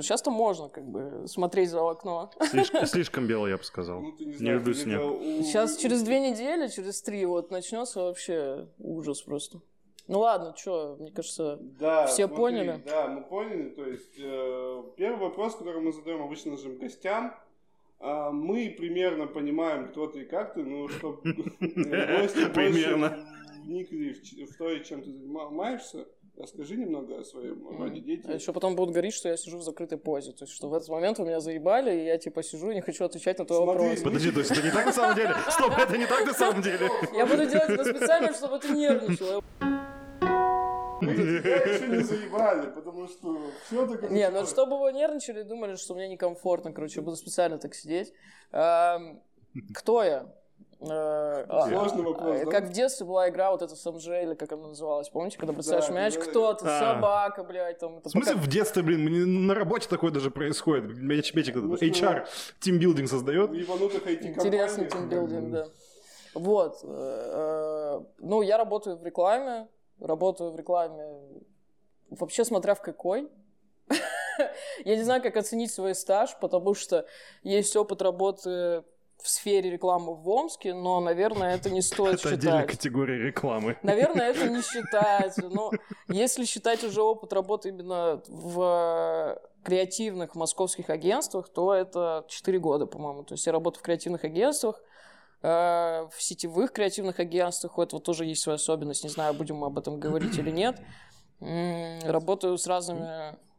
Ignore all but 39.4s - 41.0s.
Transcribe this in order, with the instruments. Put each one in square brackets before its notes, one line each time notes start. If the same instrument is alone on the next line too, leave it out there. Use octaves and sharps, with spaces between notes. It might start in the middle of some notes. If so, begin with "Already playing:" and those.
[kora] C#4
F#4 B4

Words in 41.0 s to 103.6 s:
Я еще не заебали, потому что все так Не, ну чтобы вы нервничали и думали, что мне некомфортно, короче, я буду специально так сидеть. Кто я? Э, а, Сложный вопрос, э, да? Как в детстве была игра вот эта Самджей, или как она называлась, помните, когда бросаешь мяч, кто ты, А. собака, блядь, там. это В смысле, пока- в детстве, блин, мне на работе такое даже происходит. Меч, мечик этот, Ну, HR тимбилдинг создает. Интересный тимбилдинг, да. Вот. э, Ну, я работаю в рекламе, работаю в рекламе, вообще смотря в какой. Я не знаю, как оценить свой стаж, потому что есть опыт работы в сфере рекламы в Омске, но, наверное, это не стоит Это отдельная считать. категория рекламы. Наверное, это не считается. Но если считать уже опыт работы именно в креативных московских агентствах, то это 4 года, по-моему. То есть я работаю в креативных агентствах, э, в сетевых креативных агентствах. У этого тоже есть своя особенность. Не знаю, будем мы об этом говорить или нет. Работаю с разными